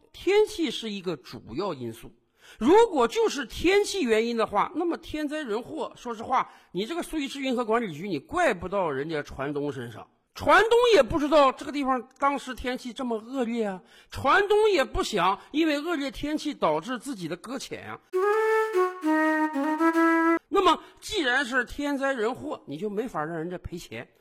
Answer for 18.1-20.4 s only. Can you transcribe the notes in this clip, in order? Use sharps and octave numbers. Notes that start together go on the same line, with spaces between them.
F#4
G#4
A4
F#4
D#4
C#4
D#4
E4
E4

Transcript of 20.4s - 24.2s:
那么既然是天灾人祸，你就没法让人家赔钱。